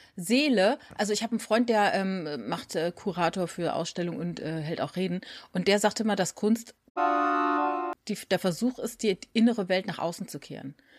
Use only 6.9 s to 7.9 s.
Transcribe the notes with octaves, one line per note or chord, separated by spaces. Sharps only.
D4 F4 F#4 F5 D#6 E6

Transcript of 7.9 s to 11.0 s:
die, der Versuch ist, die innere Welt nach außen zu kehren.